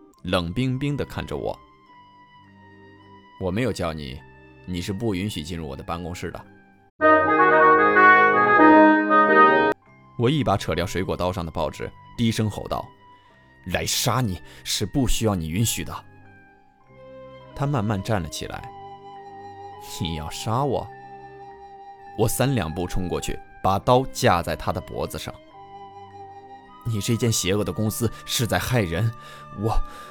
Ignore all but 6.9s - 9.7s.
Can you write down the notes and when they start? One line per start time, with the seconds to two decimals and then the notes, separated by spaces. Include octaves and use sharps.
7.01 F#2 D#4
7.21 D#3
7.28 G#4
7.39 D#2 F#4
7.51 D#4
7.59 D#3 F#4
7.77 G#2 G#4
7.96 D#3 F#4
8.15 G#2
8.34 B2 G#4
8.47 G#4
8.53 C#2
8.59 D#4
8.72 G#3
8.91 G#3
9.09 C#3 D#4
9.28 D#2 D#4
9.47 C#3